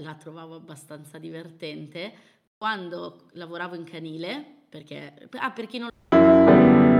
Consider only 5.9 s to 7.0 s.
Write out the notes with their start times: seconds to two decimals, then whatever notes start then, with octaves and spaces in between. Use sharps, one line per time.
6.12 F#2 E4
6.46 D3 G3 B3 D4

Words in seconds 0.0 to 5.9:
la trovavo abbastanza divertente. Quando lavoravo in canile, perché, ah, per chi non